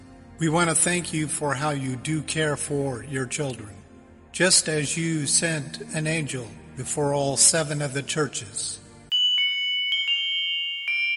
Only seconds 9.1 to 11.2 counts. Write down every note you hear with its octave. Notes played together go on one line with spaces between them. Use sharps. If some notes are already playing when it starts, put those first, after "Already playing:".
F#7
C#7
G7
F7
D7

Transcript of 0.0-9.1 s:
We want to thank you for how you do care for your children. Just as you sent an angel before all seven of the churches,